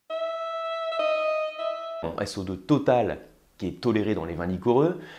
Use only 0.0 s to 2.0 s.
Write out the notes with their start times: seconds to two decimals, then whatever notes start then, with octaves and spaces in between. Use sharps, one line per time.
0.10 E5
0.92 E5
0.99 D#5
1.59 E5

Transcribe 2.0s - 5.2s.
en SO2 totale qui est tolérée dans les vins liquoreux,